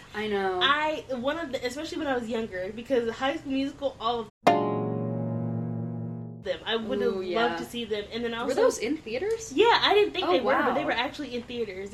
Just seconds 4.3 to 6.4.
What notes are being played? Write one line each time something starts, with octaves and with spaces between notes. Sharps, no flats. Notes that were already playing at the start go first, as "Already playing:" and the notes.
A#2 E3 F#3 G#3 C#4 D4 F4 F5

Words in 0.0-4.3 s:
I know. I one of the, especially when I was younger, because High School Musical, all of